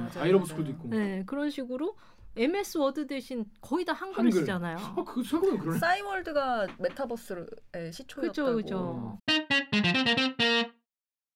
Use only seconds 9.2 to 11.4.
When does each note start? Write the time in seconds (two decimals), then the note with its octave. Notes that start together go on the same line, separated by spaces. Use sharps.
9.28 D#4
9.51 C#4
9.73 G#3
9.84 F3
9.95 C4
10.06 A#3
10.17 C4
10.40 A#3